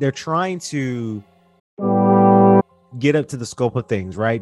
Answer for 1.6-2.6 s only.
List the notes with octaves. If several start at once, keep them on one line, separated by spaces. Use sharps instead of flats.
A2 G3 B3 G4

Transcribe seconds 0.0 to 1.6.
They're trying to